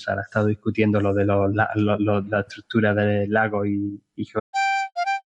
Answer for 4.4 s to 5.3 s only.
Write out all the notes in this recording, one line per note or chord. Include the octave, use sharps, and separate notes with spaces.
G5
F5
G5